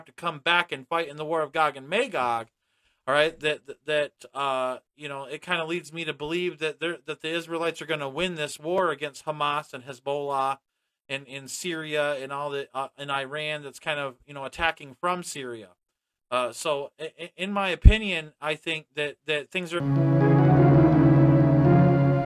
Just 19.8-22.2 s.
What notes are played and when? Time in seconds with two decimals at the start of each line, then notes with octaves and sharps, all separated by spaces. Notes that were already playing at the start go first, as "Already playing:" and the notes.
Already playing: C#3
19.96 E3
20.21 C#3 G#4
20.38 F#4
20.45 D#2
20.57 F4
20.68 D#2
20.74 E4
20.92 C#3 E4
21.16 D#2
21.40 C#3
21.65 F2 F4
21.89 C#3